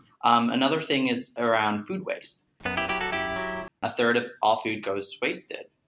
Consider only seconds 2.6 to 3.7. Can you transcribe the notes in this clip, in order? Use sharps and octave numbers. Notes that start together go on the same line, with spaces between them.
F#2 B3
E4 G4
F#3 E4 G4
F#4 A4
F#2 E4 G4
F#3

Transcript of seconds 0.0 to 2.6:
Um, another thing is around food waste.